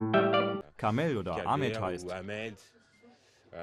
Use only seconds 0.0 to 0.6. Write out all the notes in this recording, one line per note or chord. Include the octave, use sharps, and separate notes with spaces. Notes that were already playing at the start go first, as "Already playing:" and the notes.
Already playing: A2
G3 E5 G5
D5 F5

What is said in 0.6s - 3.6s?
Kamel oder Ahmed heißt.